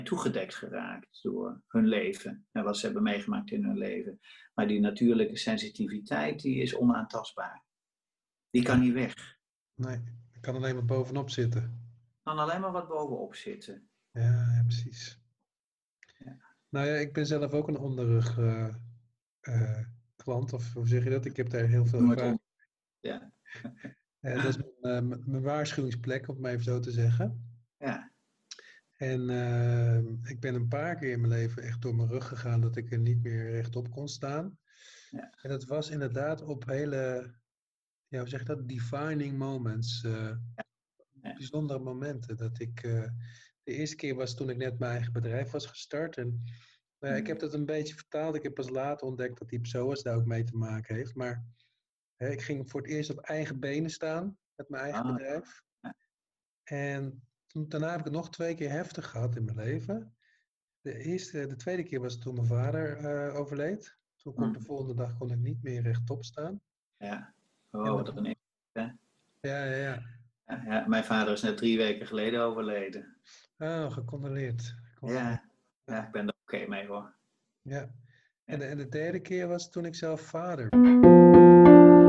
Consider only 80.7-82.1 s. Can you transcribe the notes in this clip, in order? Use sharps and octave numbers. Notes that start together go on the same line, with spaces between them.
B3
F3
F3
D4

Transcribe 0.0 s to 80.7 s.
toegedekt geraakt door hun leven en wat ze hebben meegemaakt in hun leven. Maar die natuurlijke sensitiviteit, die is onaantastbaar. Die kan niet weg. Nee kan alleen maar bovenop zitten. Kan alleen maar wat bovenop zitten. Ja, ja precies. Ja. Nou ja, ik ben zelf ook een onderrug uh, uh, klant, of hoe zeg je dat? Ik heb daar heel veel ervaring. Ja. Uh, dat is mijn, mijn, waarschuwingsplek, om het maar even zo te zeggen. Ja. En ik ben een paar keer in mijn leven echt door mijn rug gegaan dat ik er niet meer rechtop kon staan. Ja. En dat was inderdaad op hele ja, hoe zeg je dat? Defining moments. Uh, Bijzondere momenten. Dat ik, de eerste keer was toen ik net mijn eigen bedrijf was gestart. En ja, ik heb dat een beetje vertaald. Ik heb pas later ontdekt dat die psoas daar ook mee te maken heeft. Maar ik ging voor het eerst op eigen benen staan met mijn eigen Ah. bedrijf. Ja. En toen, daarna heb ik het nog twee keer heftig gehad in mijn leven. De, eerste, de tweede keer was toen mijn vader eh, overleed. Toen kon ik de volgende dag kon ik niet meer rechtop staan. Ja. Oh, wat een Ja, ja, ja. ja, ja, Mijn vader is net drie weken geleden overleden. Oh, gecondoleerd. Gecondoleerd. Ja, ja ik ben er oké mee hoor. Ja. En, de, en de derde keer was toen ik zelf vader